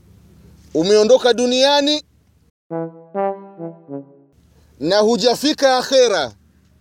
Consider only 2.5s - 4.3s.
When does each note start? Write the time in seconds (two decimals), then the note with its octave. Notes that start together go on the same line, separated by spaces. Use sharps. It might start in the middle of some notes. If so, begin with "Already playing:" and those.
2.71 E3
3.15 G3
3.59 E3
3.89 C#3